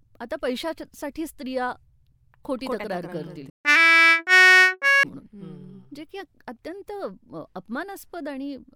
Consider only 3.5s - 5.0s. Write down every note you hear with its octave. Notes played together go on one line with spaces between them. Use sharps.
D4
E4
F#4
C#5